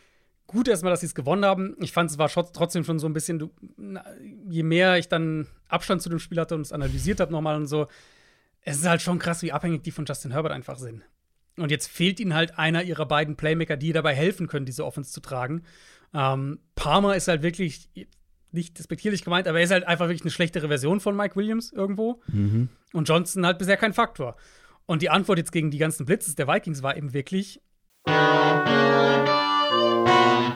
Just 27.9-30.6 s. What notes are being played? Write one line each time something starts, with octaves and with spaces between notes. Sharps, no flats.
D3 D#3 F#4 B4
C#3 A#3 D4
G3 D5
A#2 C5
B2 F#4 B5